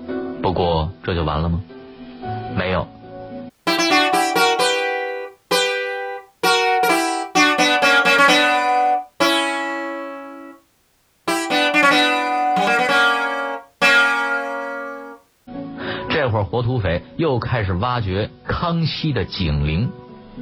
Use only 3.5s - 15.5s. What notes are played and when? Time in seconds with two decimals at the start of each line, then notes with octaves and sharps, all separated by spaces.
3.67 E4 G4
3.78 E4
3.90 D4 F#4
4.13 E4 G4
4.36 F#4 A#4
4.59 G4 B4
5.51 G4 B4
6.43 F#4 A#4
6.83 A#4
6.89 E4 G4
7.35 D4 F#4
7.58 B3 D4
7.82 A#3 C#4
8.05 A#3 C#4
8.18 C#4
8.28 B3 D4
9.20 C#4 E4
11.28 E4 G4
11.50 B3 D4
11.74 D4
11.83 C#4
11.91 B3 D4
12.56 G3
12.67 A#3
12.79 B3
12.89 A#3 C#4
13.82 A#3 C#4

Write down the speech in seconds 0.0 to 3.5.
不过这就完了吗？没有，